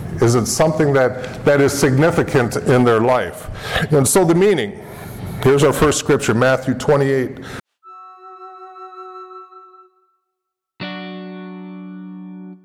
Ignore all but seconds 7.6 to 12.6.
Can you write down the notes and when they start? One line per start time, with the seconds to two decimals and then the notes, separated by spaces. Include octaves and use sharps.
7.84 F#4 E6
10.81 F#3 D4 F#4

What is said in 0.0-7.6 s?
Is it something that, that is significant in their life? And so the meaning, here's our first scripture, Matthew 28